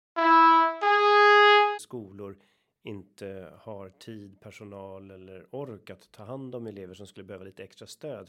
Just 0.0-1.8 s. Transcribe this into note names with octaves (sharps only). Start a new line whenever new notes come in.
E4
G#4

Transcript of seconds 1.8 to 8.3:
skolor inte har tid, personal eller ork att ta hand om elever som skulle behöva lite extra stöd